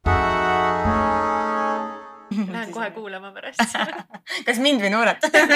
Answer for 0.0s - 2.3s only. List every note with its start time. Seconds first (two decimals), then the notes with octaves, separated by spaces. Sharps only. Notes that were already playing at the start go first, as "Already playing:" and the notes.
0.06 F2 D#4 F#4 G#4 A4 E5 F#5
0.85 A3 C#4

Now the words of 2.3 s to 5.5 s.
Lähen kohe kuulama pärast. kas mind või Norat?